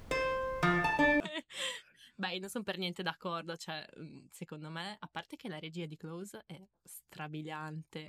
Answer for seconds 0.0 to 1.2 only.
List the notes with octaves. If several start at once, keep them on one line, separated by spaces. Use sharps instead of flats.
C5
F3
A5
D4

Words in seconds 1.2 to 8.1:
Beh, non sono per niente d'accordo, cioè, mm, secondo me, a parte che la regia di Close è strabiliante.